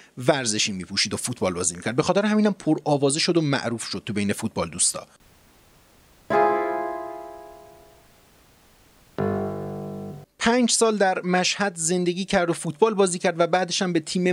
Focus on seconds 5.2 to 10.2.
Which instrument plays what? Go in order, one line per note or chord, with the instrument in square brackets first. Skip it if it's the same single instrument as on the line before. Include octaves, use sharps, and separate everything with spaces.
[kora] E4 F4 G#4 C5
[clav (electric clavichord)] G1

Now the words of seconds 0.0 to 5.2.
ورزشی میپوشید و فوتبال بازی می‌کرد. به خاطر همینم پر آوازه شد و معروف شد تو بین فوتبال دوستا.